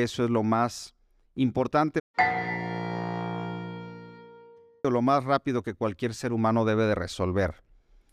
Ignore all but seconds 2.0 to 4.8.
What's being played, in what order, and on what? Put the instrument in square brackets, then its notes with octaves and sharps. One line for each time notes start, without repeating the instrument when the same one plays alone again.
[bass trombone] A#1 [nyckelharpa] A#4 [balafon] F#5 [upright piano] A5 A6 B6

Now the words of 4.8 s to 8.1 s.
o lo más rápido que cualquier ser humano debe de resolver.